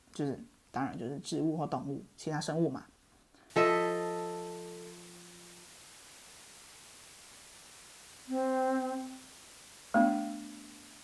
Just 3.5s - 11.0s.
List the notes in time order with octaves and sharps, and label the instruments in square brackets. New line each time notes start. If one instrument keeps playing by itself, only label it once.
[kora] F3 A4 D#5 E5
[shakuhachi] C4
[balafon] A3 B3 D4